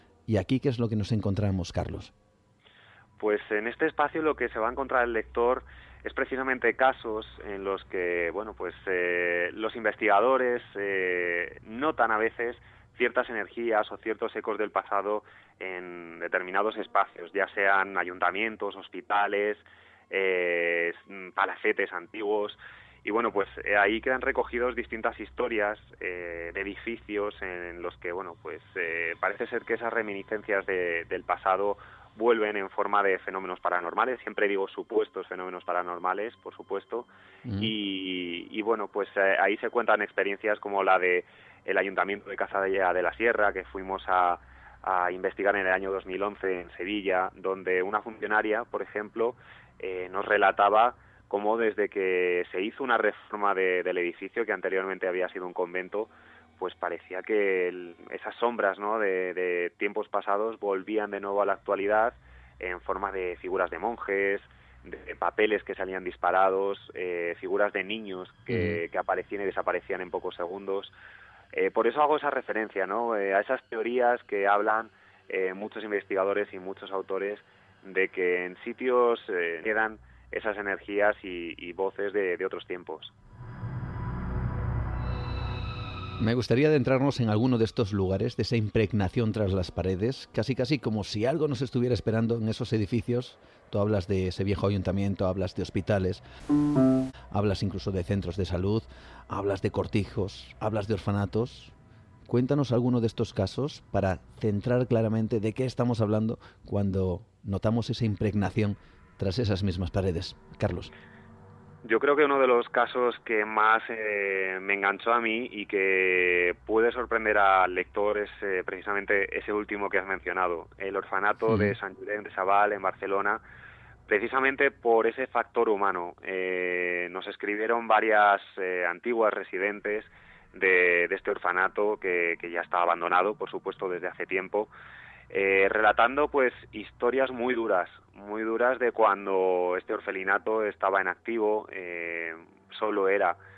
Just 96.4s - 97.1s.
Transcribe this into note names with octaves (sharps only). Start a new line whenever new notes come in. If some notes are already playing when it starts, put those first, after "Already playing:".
D3
C3